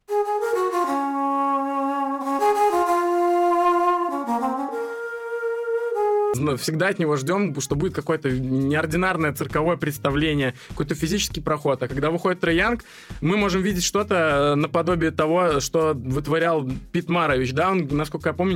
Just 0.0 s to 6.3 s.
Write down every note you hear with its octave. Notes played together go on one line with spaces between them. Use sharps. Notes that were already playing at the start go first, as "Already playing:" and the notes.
G#4
G#4
A#4
F#4
F4
C#4
C4
C#4
G#4
G#4
F4
F4
C#4
A#3
C4
C#4
A#4
G#4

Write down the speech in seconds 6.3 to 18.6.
всегда от него ждем, что будет какое-то неординарное цирковое представление, какой-то физический проход. А когда выходит Трей Янг, мы можем видеть что-то наподобие того, что вытворял Пит Марович, да, он, насколько я помню,